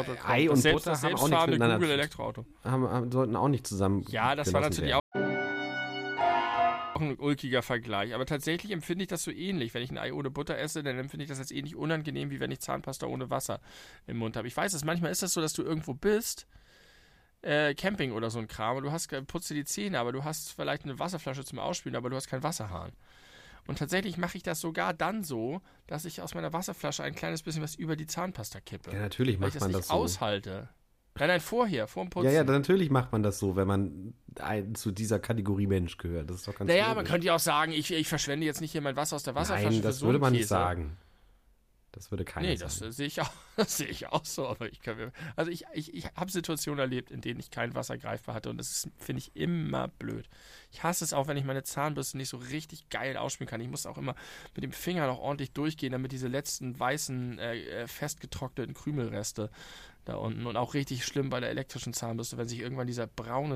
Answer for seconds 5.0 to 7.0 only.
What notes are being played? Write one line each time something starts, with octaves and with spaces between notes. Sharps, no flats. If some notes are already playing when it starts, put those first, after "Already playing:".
C3 G3 D4 F#5
B3 F4 F5 G#5 A#5
F5 D#6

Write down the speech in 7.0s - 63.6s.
auch ein ulkiger Vergleich. Aber tatsächlich empfinde ich das so ähnlich. Wenn ich ein Ei ohne Butter esse, dann empfinde ich das als ähnlich unangenehm, wie wenn ich Zahnpasta ohne Wasser im Mund habe. Ich weiß es, manchmal ist das so, dass du irgendwo bist, äh, Camping oder so ein Kram, und du hast, putzt dir die Zähne, aber du hast vielleicht eine Wasserflasche zum Ausspülen, aber du hast keinen Wasserhahn. Und tatsächlich mache ich das sogar dann so, dass ich aus meiner Wasserflasche ein kleines bisschen was über die Zahnpasta kippe. Ja, natürlich macht das man nicht das so. aushalte. Nein, nein, vorher, vor dem Putzen. Ja, ja, natürlich macht man das so, wenn man ein, zu dieser Kategorie Mensch gehört. Das ist doch ganz Naja, logisch. man könnte ja auch sagen, ich, ich verschwende jetzt nicht hier mein Wasser aus der Wasserflasche Nein, das so würde man nicht Käse. sagen. Das würde keiner Nee, das äh, sehe ich auch, das sehe ich auch so, aber ich kann mir, also ich, ich, ich habe Situationen erlebt, in denen ich kein Wasser greifbar hatte und das finde ich, immer blöd. Ich hasse es auch, wenn ich meine Zahnbürste nicht so richtig geil ausspielen kann. Ich muss auch immer mit dem Finger noch ordentlich durchgehen, damit diese letzten weißen, äh, äh, festgetrockneten Krümelreste da unten und auch richtig schlimm bei der elektrischen Zahnbürste, wenn sich irgendwann dieser braune